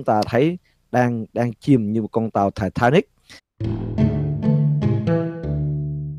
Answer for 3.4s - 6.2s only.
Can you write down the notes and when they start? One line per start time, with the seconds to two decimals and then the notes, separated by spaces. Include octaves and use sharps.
3.60 E1 A2
3.98 D2 G#2 C#3 A3
4.43 D3 E3 A3
4.82 A2 C3 G#3
5.07 E3
5.43 D2